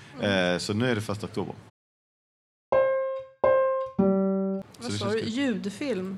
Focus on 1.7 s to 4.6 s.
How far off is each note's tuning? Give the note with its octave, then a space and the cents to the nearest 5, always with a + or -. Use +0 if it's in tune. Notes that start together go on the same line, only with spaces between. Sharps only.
C5 +25
C5 +15
G3 -25